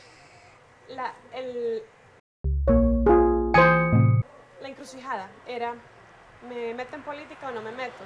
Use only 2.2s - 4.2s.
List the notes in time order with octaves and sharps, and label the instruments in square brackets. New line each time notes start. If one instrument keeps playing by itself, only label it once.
[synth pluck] C#2
[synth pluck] A#1 A#3 [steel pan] C#5
[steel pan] F4 G#4
[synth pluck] E3 D#6 C#7 [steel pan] C5 G#5
[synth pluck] A2 C3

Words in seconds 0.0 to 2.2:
la, el-